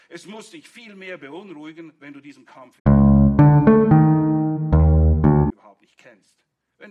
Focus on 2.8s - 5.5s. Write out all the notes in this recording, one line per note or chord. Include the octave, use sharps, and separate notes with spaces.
C#2
D3
A3
D#3
D#2
D2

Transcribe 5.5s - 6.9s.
überhaupt nicht kennst. Wenn